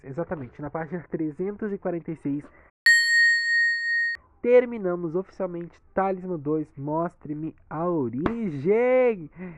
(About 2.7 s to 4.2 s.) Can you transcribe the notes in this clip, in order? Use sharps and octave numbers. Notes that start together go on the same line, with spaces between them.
A#6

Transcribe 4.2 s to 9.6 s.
terminamos oficialmente Talismã 2, mostre-me a origem.